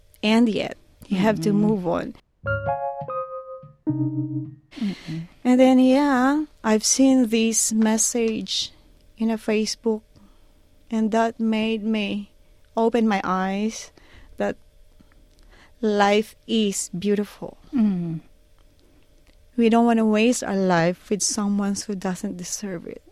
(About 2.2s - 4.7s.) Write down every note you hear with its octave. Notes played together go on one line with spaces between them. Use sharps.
D2 G#2 C#5 F6
C#5 F5 G#5
C5 D#6
C3 D4 D#4